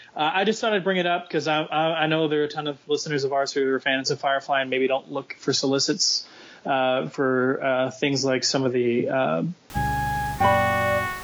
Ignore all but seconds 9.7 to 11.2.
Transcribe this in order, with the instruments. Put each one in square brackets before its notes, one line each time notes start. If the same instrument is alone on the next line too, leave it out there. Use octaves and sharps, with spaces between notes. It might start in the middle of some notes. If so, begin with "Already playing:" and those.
[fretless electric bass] C2 A#2 C#3 [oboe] G#5
[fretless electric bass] F#2 A#2 [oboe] F#4 [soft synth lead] D5 [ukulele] G5 B5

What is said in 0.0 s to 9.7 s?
Uh, I just thought I'd bring it up because I, I, I know there are a ton of listeners of ours who are fans of Firefly and maybe don't look for solicits uh, for uh, things like some of the uh, uh,